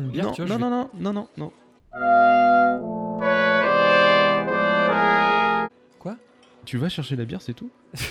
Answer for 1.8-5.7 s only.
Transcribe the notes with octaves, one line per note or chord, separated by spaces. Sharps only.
B2 G#3 B3 D#5 F5
A#2 F3 A3
B4 C#5
C3 E3 G#3 B3 C5 D5
A2 F3 G#3 B3 C5 D5
G#4 A#4
C3 F3 A3